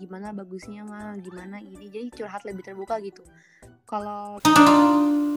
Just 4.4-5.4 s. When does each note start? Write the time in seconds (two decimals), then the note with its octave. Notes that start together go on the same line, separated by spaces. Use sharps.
4.45 D#4
4.56 D4
4.66 F4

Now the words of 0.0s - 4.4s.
gimana bagusnya mah, gimana ini. Jadi curhat lebih terbuka gitu. Kalau